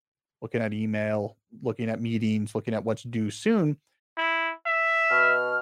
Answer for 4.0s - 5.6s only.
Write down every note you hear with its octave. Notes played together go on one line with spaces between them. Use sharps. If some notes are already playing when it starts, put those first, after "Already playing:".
E4
E5
B2 F6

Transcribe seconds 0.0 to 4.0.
looking at email, looking at meetings, looking at what's due soon,